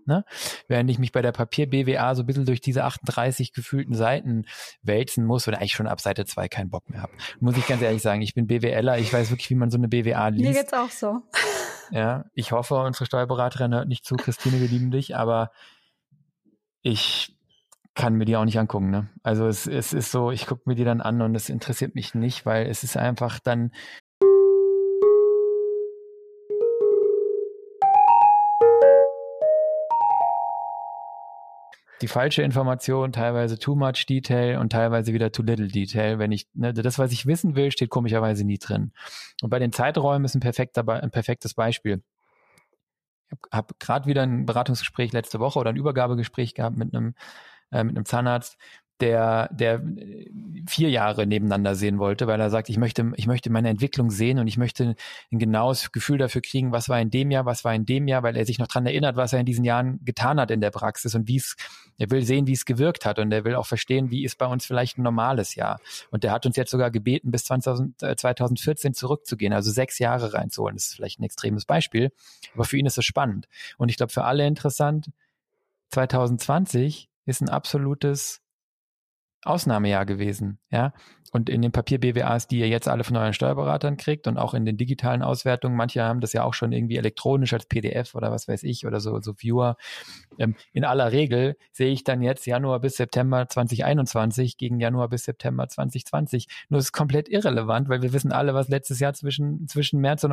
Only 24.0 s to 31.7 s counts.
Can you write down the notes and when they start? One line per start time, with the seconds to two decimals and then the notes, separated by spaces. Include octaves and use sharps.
24.22 G4
25.02 G#4
26.50 G#4
26.61 A#4
26.81 G#4
26.92 G4
27.03 G#4
27.82 G5
27.94 G#5
28.08 A#5
28.21 G#5
28.61 A#4
28.82 C#5
29.42 D#5
29.91 A#5
30.01 G#5
30.10 G5
30.21 F5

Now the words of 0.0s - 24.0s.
Ne? Während ich mich bei der Papier-BWA so ein bisschen durch diese 38 gefühlten Seiten wälzen muss oder eigentlich schon ab Seite 2 keinen Bock mehr habe. Muss ich ganz ehrlich sagen, ich bin BWLer, ich weiß wirklich, wie man so eine BWA liest. Mir geht's auch so. Ja, ich hoffe, unsere Steuerberaterin hört nicht zu, Christine, wir lieben dich, aber ich kann mir die auch nicht angucken. Ne? Also es, es ist so, ich gucke mir die dann an und es interessiert mich nicht, weil es ist einfach dann